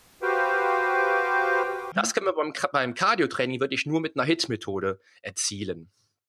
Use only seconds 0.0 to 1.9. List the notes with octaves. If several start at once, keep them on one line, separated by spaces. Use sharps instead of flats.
F#4 G4 B4 C5 F5 G5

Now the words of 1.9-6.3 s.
das können wir beim, beim Cardio-Training wirklich nur mit einer HIT-Methode erzielen.